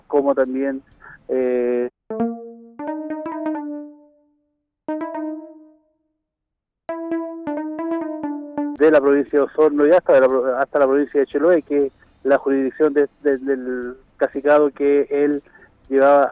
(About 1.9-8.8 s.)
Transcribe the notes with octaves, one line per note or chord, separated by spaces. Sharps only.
A3
A#3
D4
D#4
D#4
E4
D#4
D#4
D4
D#4
E4
D#4
E4
E4
D4
D#4
E4
E4
D#4
D4
D4